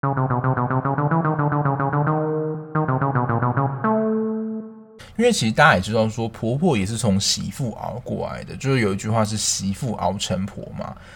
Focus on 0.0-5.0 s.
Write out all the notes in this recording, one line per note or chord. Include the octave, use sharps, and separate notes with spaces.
C#3
C3
B2
C3
B2
C3
C#3
D3
E3
D#3
D3
D3
C#3
C#3
D3
D#3
D#3
C3
C#3
B2
A#2
B2
C#3
A3